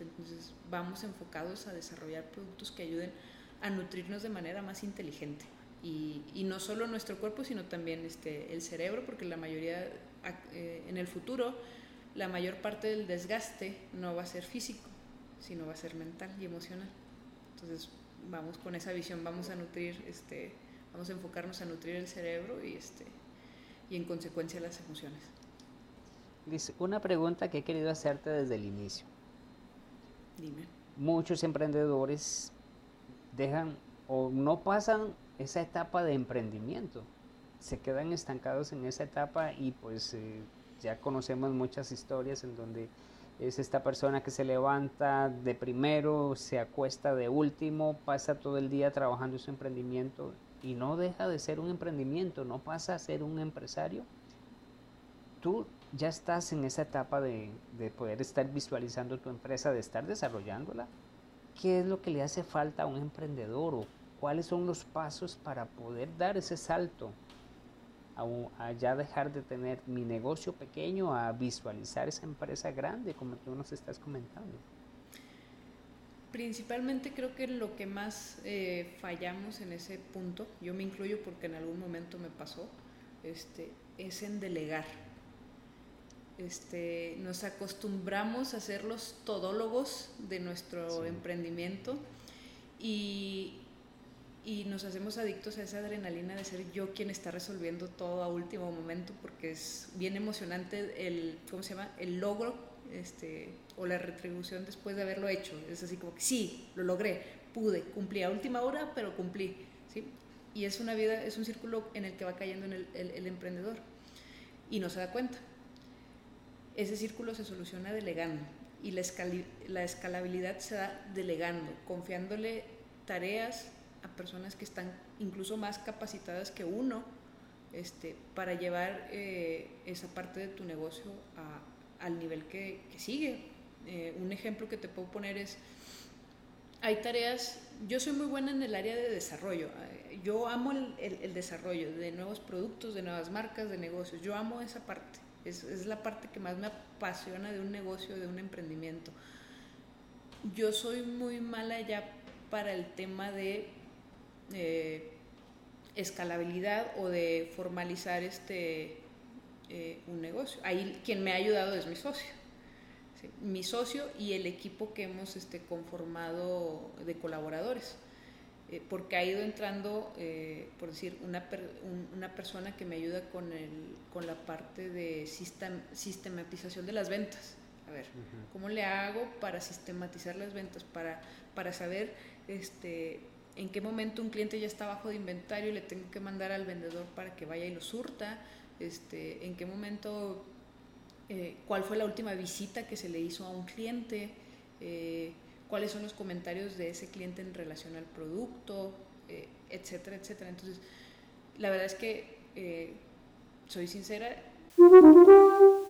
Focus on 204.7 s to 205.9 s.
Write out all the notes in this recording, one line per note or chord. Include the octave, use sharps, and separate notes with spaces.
F4
F#4
D#4
F4
G4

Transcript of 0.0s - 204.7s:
Entonces vamos enfocados a desarrollar productos que ayuden a nutrirnos de manera más inteligente. Y, y no solo nuestro cuerpo, sino también este, el cerebro, porque la mayoría, eh, en el futuro, la mayor parte del desgaste no va a ser físico, sino va a ser mental y emocional. Entonces vamos con esa visión, vamos a nutrir, este, vamos a enfocarnos a nutrir el cerebro y, este, y en consecuencia las emociones. Liz, una pregunta que he querido hacerte desde el inicio. Dime. Muchos emprendedores dejan o no pasan esa etapa de emprendimiento, se quedan estancados en esa etapa y pues eh, ya conocemos muchas historias en donde es esta persona que se levanta de primero, se acuesta de último, pasa todo el día trabajando en su emprendimiento y no deja de ser un emprendimiento, no pasa a ser un empresario. Tú ya estás en esa etapa de, de poder estar visualizando tu empresa, de estar desarrollándola. ¿Qué es lo que le hace falta a un emprendedor o cuáles son los pasos para poder dar ese salto a, ya dejar de tener mi negocio pequeño a visualizar esa empresa grande como tú nos estás comentando? Principalmente creo que lo que más eh, fallamos en ese punto, yo me incluyo porque en algún momento me pasó, este, es en delegar. Este, nos acostumbramos a ser los todólogos de nuestro emprendimiento y, y nos hacemos adictos a esa adrenalina de ser yo quien está resolviendo todo a último momento porque es bien emocionante el, ¿cómo se llama? El logro este, o la retribución después de haberlo hecho. Es así como que sí, lo logré, pude, cumplí a última hora, pero cumplí. ¿sí? Y es una vida, es un círculo en el que va cayendo en el, el emprendedor y no se da cuenta. Ese círculo se soluciona delegando y la, la escalabilidad se da delegando, confiándole tareas a personas que están incluso más capacitadas que uno este, para llevar eh, esa parte de tu negocio al nivel que, sigue. Eh, un ejemplo que te puedo poner es, hay tareas, yo soy muy buena en el área de desarrollo, eh, yo amo el, desarrollo de nuevos productos, de nuevas marcas, de negocios, yo amo esa parte, es, es la parte que más me apasiona de un negocio, de un emprendimiento. Yo soy muy mala ya para el tema de eh, escalabilidad o de formalizar este, eh, un negocio. Ahí quien me ha ayudado es mi socio. Mi socio y el equipo que hemos este, conformado de colaboradores. Eh, porque ha ido entrando, por decir, una, una persona que me ayuda con, el, con la parte de sistematización de las ventas. A ver, ¿cómo le hago para sistematizar las ventas? Para, para saber este, en qué momento un cliente ya está bajo de inventario y le tengo que mandar al vendedor para que vaya y lo surta, este, en qué momento, eh, cuál fue la última visita que se le hizo a un cliente, eh, cuáles son los comentarios de ese cliente en relación al producto, eh, etcétera, etcétera. Entonces, la verdad es que, soy sincera,